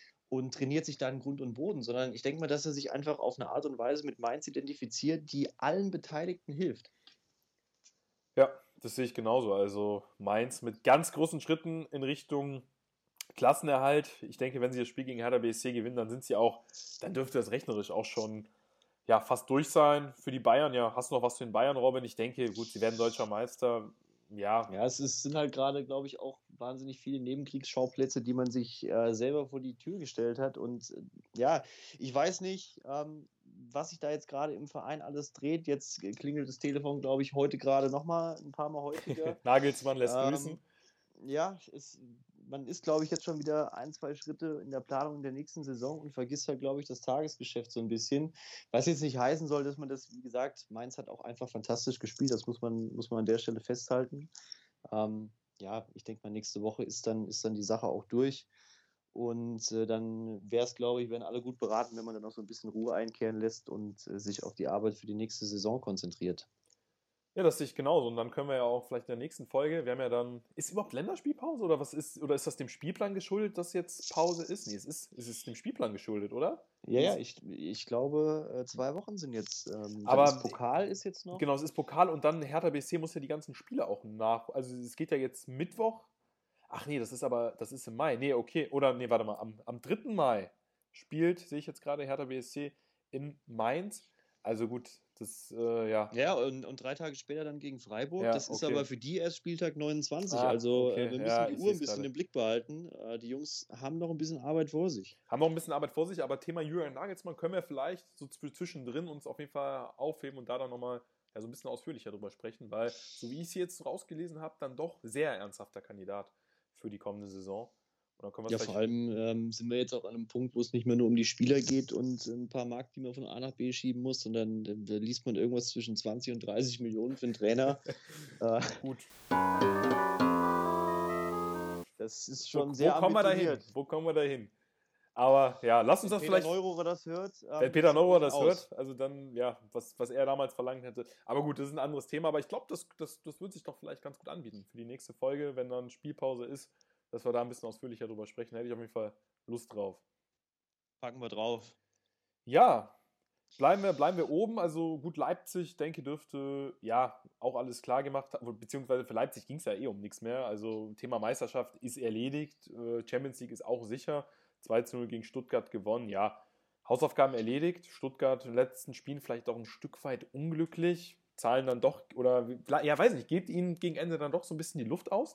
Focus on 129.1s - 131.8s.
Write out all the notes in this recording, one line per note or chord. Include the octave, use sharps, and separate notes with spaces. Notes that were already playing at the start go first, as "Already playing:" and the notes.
F#2 B4
D#4
G2
D5
F2
F#2
B4
F2 B4
G4
E4
D#5
E5
G#4
D#4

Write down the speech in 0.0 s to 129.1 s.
und trainiert sich da in Grund und Boden, sondern ich denke mal, dass er sich einfach auf eine Art und Weise mit Mainz identifiziert, die allen Beteiligten hilft. Ja, das sehe ich genauso. Also Mainz mit ganz großen Schritten in Richtung Klassenerhalt. Ich denke, wenn sie das Spiel gegen Hertha BSC gewinnen, dann sind sie auch, dann dürfte das rechnerisch auch schon ja, fast durch sein. Für die Bayern, ja, hast du noch was für den Bayern, Robin? Ich denke, gut, sie werden deutscher Meister ja. Ja, es ist, sind halt gerade, glaube ich, auch wahnsinnig viele Nebenkriegsschauplätze, die man sich äh, selber vor die Tür gestellt hat. Und äh, ja, ich weiß nicht, ähm, was sich da jetzt gerade im Verein alles dreht. Jetzt klingelt das Telefon, glaube ich, heute gerade nochmal ein paar Mal häufiger. Nagelsmann lässt ähm, grüßen. Ja, es man ist, glaube ich, jetzt schon wieder ein, zwei Schritte in der Planung der nächsten Saison und vergisst halt, glaube ich, das Tagesgeschäft so ein bisschen. Was jetzt nicht heißen soll, dass man das, wie gesagt, Mainz hat auch einfach fantastisch gespielt, das muss man, muss man an der Stelle festhalten. Ähm, ja, ich denke mal, nächste Woche ist dann, ist dann die Sache auch durch. Und äh, dann wäre es, glaube ich, werden alle gut beraten, wenn man dann auch so ein bisschen Ruhe einkehren lässt und äh, sich auf die Arbeit für die nächste Saison konzentriert. Ja, das sehe ich genauso. Und dann können wir ja auch vielleicht in der nächsten Folge, wir haben ja dann, ist überhaupt Länderspielpause oder was ist, oder ist das dem Spielplan geschuldet, dass jetzt Pause ist? Nee, es ist, es ist dem Spielplan geschuldet, oder? Ja, ja, ich, ich glaube, äh, zwei Wochen sind jetzt. Ähm, Aber das Pokal ist jetzt noch. Genau, es ist Pokal und dann Hertha BSC muss ja die ganzen Spiele auch nach. Also es geht ja jetzt Mittwoch. Ach nee, das ist aber, das ist im Mai. Nee, okay. Oder nee, warte mal, am, am 3. Mai spielt, sehe ich jetzt gerade, Hertha BSC in Mainz. Also gut, das, äh, ja. Ja, und, und drei Tage später dann gegen Freiburg. Ja, das ist okay. aber für die erst Spieltag 29. Ah, also okay. äh, wir müssen Ja, die Uhr ein bisschen gerade. im Blick behalten. Äh, die Jungs haben noch ein bisschen Arbeit vor sich. Haben noch ein bisschen Arbeit vor sich, aber Thema Julian Nagelsmann können wir vielleicht so zw- zwischendrin uns auf jeden Fall aufheben und da dann nochmal ja, so ein bisschen ausführlicher drüber sprechen, weil, so wie ich es jetzt rausgelesen habe, dann doch sehr ernsthafter Kandidat für die kommende Saison. Ja, vor allem ähm, sind wir jetzt auch an einem Punkt, wo es nicht mehr nur um die Spieler geht und ein paar Mark, die man von A nach B schieben muss, sondern da, da liest man irgendwas zwischen 20 und 30 Millionen für einen Trainer. äh, gut.